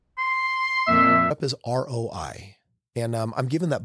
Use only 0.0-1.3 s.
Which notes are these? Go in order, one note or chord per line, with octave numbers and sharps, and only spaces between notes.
C6
F2 A#2 E5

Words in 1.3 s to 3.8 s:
up as ROI. And um, I'm giving that